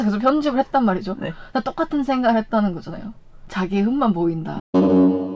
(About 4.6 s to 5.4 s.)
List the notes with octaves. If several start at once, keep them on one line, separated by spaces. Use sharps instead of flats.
F#2
G2
F#2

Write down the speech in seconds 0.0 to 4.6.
계속 편집을 했단 말이죠. 네. 근데 똑같은 생각을 했다는 거잖아요. 자기의 흠만 보인다.